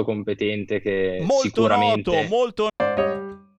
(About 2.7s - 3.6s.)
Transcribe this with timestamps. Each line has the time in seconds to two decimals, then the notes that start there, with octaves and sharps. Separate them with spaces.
2.80 G#2 C5 D5
2.97 G3 C#5 D#5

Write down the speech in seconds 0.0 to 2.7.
competente che Molto sicuramente... noto, molto